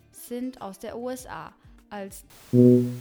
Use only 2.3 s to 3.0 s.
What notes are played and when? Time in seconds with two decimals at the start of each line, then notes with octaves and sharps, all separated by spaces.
2.54 B2